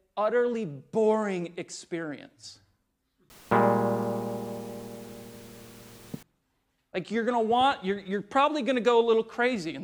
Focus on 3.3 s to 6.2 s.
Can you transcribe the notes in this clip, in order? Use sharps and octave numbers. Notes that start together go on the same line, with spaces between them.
A#2 G3 G#3